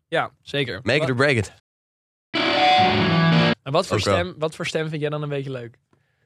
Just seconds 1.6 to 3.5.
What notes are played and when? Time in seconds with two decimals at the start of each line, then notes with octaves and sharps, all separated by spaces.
2.35 D4 E4
2.53 D5 F#5
2.77 G#2 F#3
2.99 E3
3.32 A#3 D4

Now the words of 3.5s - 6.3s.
en wat voor, Ook wel. stem, wat voor stem vind jij dan een beetje leuk?